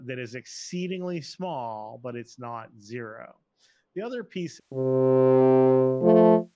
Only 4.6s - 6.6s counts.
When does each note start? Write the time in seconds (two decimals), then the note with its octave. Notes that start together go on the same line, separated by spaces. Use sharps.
4.73 C3
6.01 F3 A3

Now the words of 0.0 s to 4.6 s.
that is exceedingly small but it's not zero the other piece